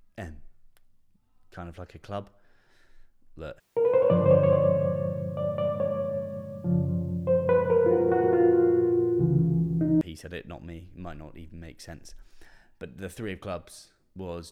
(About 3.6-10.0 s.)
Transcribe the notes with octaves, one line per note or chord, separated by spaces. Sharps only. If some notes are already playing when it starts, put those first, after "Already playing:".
A#4
B4
C5
C#5
G2 D3 F3 D5
C5
C#5
C#5
D5
D5
D5
C#5
F#2 C#3 F3
C5
B4
A#4
F4
F#4
F#4
F4
C#2 C#3 E3
D#4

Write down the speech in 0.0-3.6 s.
M kind of like a club. Look,